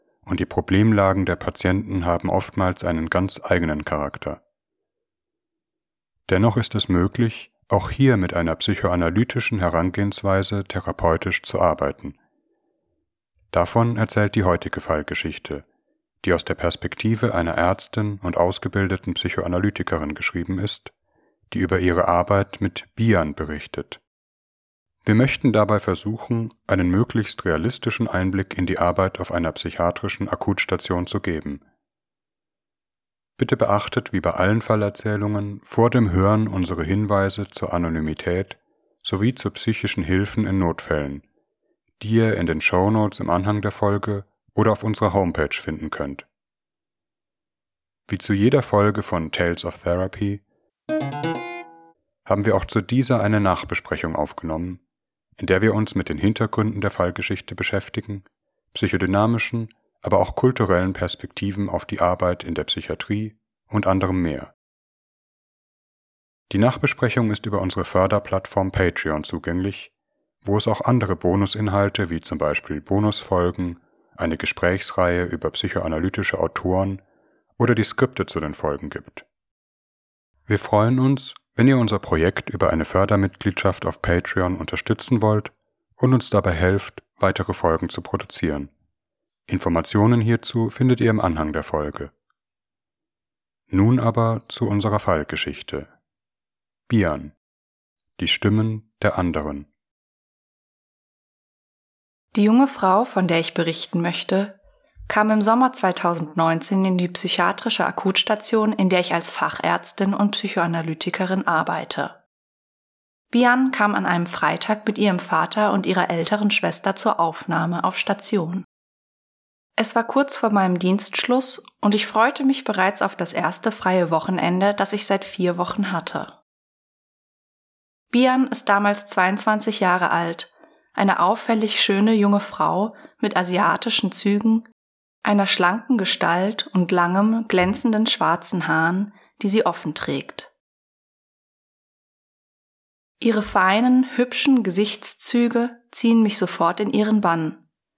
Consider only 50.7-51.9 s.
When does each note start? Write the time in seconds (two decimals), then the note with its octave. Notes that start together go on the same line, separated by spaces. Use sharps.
50.89 D#4
51.00 C#3
51.12 D3
51.23 E3
51.35 F4